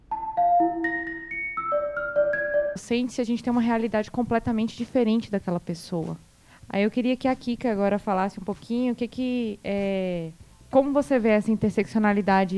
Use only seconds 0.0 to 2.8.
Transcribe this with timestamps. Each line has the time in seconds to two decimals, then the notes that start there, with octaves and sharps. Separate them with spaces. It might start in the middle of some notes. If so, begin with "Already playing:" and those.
0.11 A5
0.37 F5
0.60 E4
0.84 A#6
1.07 A#6
1.31 C#7
1.57 E6
1.72 D5
1.97 F6
2.16 D5
2.33 G#6
2.54 D5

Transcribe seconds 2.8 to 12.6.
sente se a gente tem uma realidade completamente diferente daquela pessoa. Aí eu queria que a Kika agora falasse um pouquinho o que que é, como você vê essa interseccionalidade.